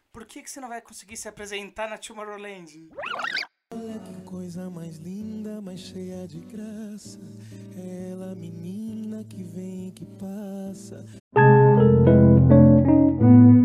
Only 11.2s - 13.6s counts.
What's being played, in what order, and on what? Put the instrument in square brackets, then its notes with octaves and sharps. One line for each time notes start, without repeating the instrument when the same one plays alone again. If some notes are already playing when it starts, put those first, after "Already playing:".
[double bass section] C3 G#3 [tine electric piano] G#4 A5 G#6
[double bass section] F1 [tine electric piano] A4 A#4
[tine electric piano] G#3 E4 B4
A3 D4 C#5
C#4 D#4
[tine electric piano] A2 [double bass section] B3